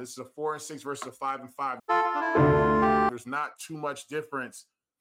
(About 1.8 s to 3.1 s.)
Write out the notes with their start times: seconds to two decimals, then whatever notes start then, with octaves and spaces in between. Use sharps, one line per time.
1.89 F4 A4
2.05 F4
2.15 D4
2.20 E4
2.35 D2 D3 A3 D4 F4 A4
2.82 G4